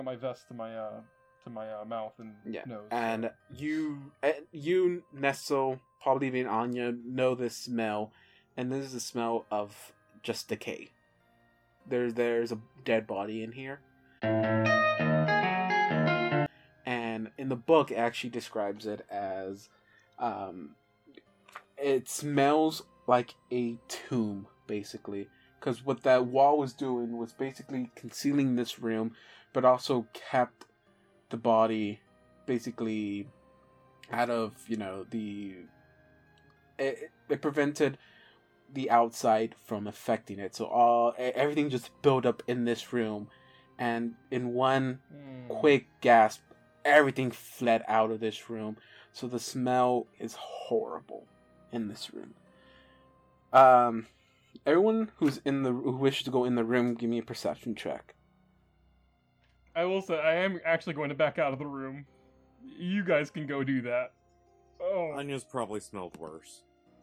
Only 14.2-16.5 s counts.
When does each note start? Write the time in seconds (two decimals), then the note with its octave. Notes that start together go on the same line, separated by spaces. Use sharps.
14.23 A2
14.44 A2
14.66 D#5
15.00 D#2
15.28 G#4
15.43 F#3
15.70 G#4
15.91 D#2
16.07 F4
16.32 D3